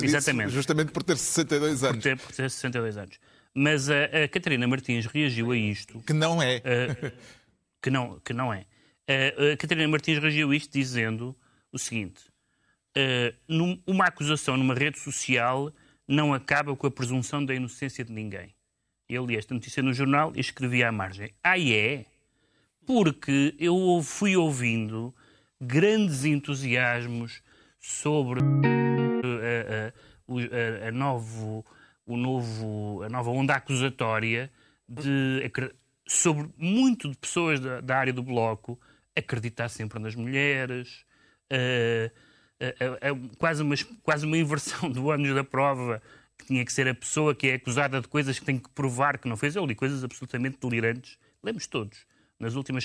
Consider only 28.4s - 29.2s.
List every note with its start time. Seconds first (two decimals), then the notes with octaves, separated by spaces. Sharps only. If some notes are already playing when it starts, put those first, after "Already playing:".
Already playing: C#3 D#4
28.64 A#3 F#4 A#4
28.98 A#3